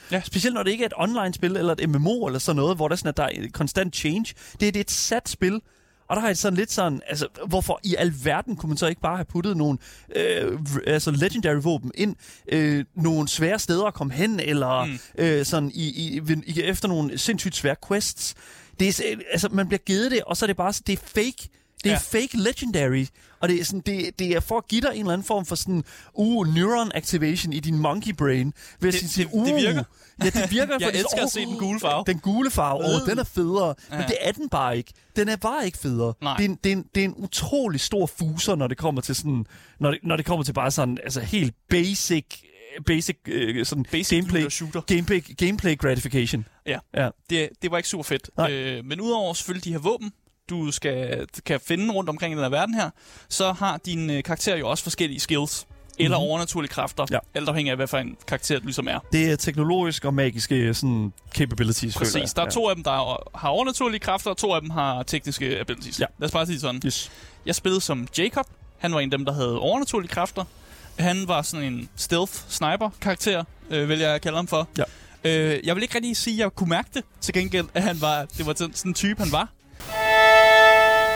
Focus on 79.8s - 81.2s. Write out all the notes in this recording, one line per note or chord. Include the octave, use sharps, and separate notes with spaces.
A4 E5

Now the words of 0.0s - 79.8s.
Ja. Specielt når det ikke er et online-spil, eller et MMO, eller sådan noget, hvor der, sådan, at der er konstant change. Det, det er et sat spil, og der har jeg sådan lidt sådan, altså, hvorfor i alverden kunne man så ikke bare have puttet nogle øh, altså legendary våben ind, øh, nogle svære steder at komme hen, eller mm. øh, sådan i, i, i, efter nogle sindssygt svære quests. Det er, s- altså, man bliver givet det, og så er det bare, det er fake. Det er Ja. fake legendary, og det er, sådan, det, det er for at give dig en eller anden form for sådan, uh, neuron activation i din monkey brain. Ved at Det- sige, det- det uh, virker. Ja, det virker. Jeg for det er elsker sådan, at se den gule farve. Den gule farve, åh, Øh. den er federe. Ja. Men det er den bare ikke. Den er bare ikke federe. Nej. Det er, en, det, er en, det er en utrolig stor fuser, når det kommer til sådan, når det, når det kommer til bare sådan, altså helt basic, basic, øh, sådan Basic gameplay, shooter. gameplay, gameplay gratification. Ja. Ja. det, det var ikke super fedt. Nej. Øh, men udover selvfølgelig de her våben, du skal, kan finde rundt omkring i den her verden her, så har din øh, karakter jo også forskellige skills. Eller Mhm. overnaturlige kræfter. Ja. Alt afhængig af, hvad for en karakter du ligesom er. Det er teknologisk og magiske sådan, capabilities, føler jeg. Præcis. Der er to af dem, der er- har overnaturlige kræfter, og to af dem har tekniske abilities. Ja. Lad os bare sige det sådan. Yes. Jeg spillede som Jacob. Han var en af dem, der havde overnaturlige kræfter. Han var sådan en stealth sniper karakter, øh, vil jeg kalde ham for. Ja. Øh, jeg vil ikke rigtig sige, at jeg kunne mærke det. Til gengæld, at han var, det var sådan en type, han var.